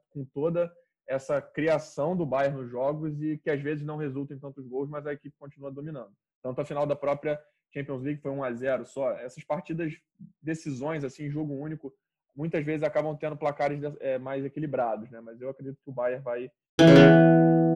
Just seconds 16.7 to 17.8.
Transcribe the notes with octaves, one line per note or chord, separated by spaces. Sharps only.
E3
C#3
B3